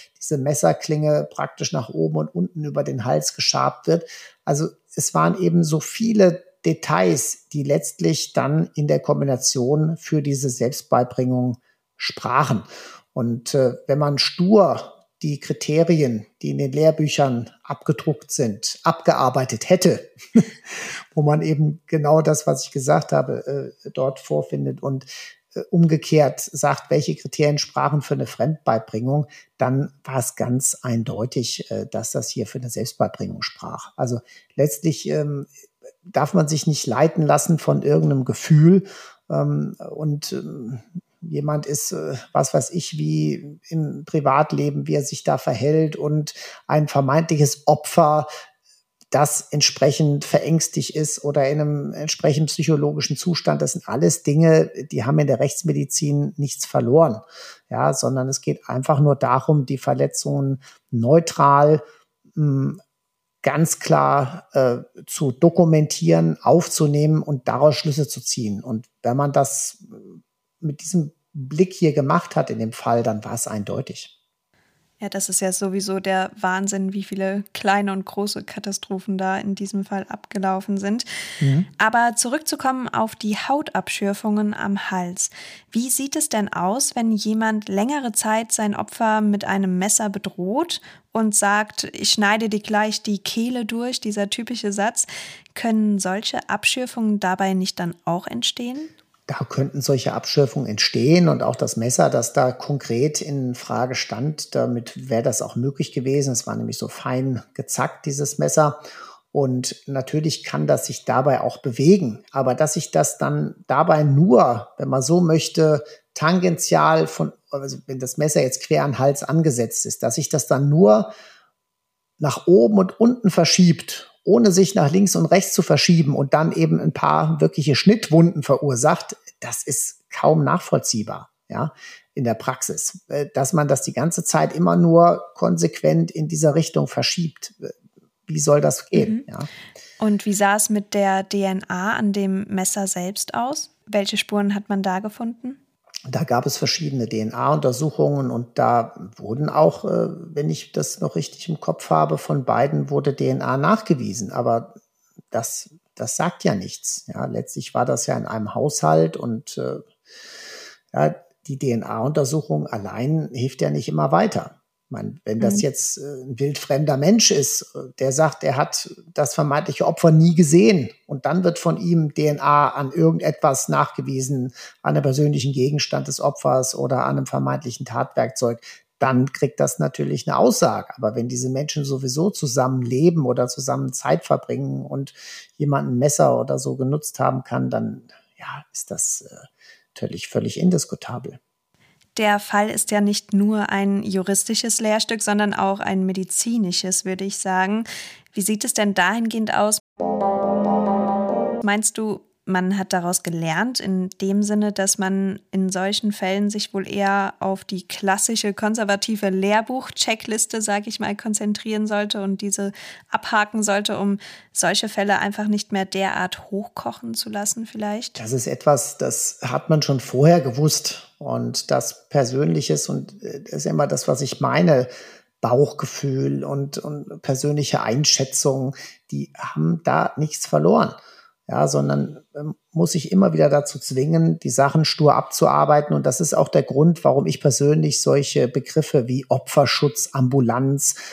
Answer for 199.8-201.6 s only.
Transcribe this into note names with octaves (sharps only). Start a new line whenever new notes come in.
F2 G#3
G3
F2 G#3
F2
G3
G3
F2 A#3